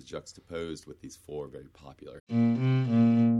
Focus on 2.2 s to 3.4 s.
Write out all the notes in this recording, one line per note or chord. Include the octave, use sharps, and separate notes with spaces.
A#2
C3
A#2